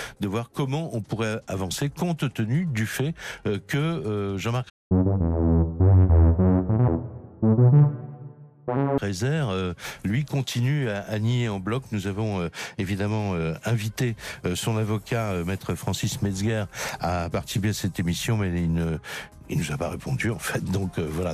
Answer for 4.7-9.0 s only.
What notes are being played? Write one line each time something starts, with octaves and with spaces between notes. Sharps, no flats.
F#2
G2
E2
F#2
G2
F#2
E2
F#2
A2
B2
E2
A2
B2
D3
B2
C#3